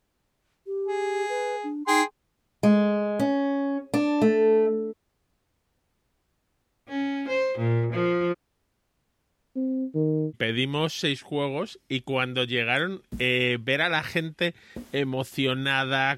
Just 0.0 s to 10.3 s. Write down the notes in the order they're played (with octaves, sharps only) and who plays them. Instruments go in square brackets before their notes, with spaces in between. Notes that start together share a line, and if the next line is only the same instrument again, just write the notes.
[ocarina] G4
[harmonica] G#4
[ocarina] B4
D4
[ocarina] D#4 [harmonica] G#4 G5 C6
[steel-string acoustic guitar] G#3
C#4
D4
A3
[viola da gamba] C#4
C5
A#2
F3
[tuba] C4
D#3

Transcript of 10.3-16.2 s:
pedimos seis juegos y cuando llegaron eh, ver a la gente emocionada